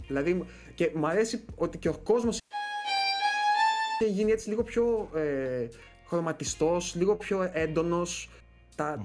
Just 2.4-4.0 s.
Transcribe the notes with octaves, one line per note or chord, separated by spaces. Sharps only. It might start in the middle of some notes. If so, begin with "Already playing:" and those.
G#5
G5
G#5
A5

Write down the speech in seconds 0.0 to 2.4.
Δηλαδή, και μου αρέσει ότι και ο κόσμος